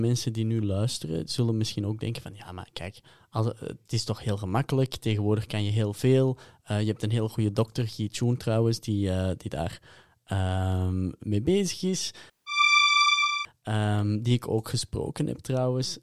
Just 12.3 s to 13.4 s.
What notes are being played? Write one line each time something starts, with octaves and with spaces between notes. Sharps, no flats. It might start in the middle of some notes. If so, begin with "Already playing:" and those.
D6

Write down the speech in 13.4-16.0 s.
ehm, die ik ook gesproken heb trouwens.